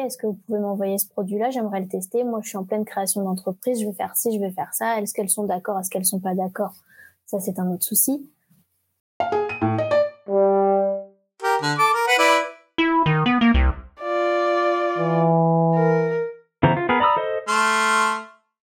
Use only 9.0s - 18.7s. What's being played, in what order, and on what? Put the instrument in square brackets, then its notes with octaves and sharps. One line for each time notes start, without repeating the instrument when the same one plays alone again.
[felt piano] F5
G#4
D#7
A2
D#5
D5
[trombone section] G3
[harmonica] G4 A#4
D3
A4 D6
A#4
B4 F#5
E4 B4 D5
[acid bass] E4
D#3
B3
A#3
C2
[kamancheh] F4 D5
[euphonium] E3
[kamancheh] A#4
[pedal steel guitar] C#3 E3 B3 C5 A#5
F4
B3 G#4 A#4 B4
D5 A#5 B5 D#6 E6
A4 C5 D#5
[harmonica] A3 C6 F6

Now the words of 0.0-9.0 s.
est-ce que vous pouvez m'envoyer ce produit-là? J'aimerais le tester. Moi, je suis en pleine création d'entreprise. Je vais faire ci, je vais faire ça. Est-ce qu'elles sont d'accord? Est-ce qu'elles sont pas d'accord? Ça, c'est un autre souci.